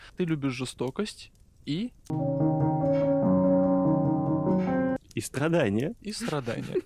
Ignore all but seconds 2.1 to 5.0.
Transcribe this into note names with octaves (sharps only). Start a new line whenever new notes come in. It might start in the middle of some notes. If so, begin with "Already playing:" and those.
Already playing: C3 D#3
C#4
D#3
D#3
C#4
C#4
F#2
C#4
C#4
D#3
D#3
D#3
F#3
C4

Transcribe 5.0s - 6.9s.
И страдания. и страдания.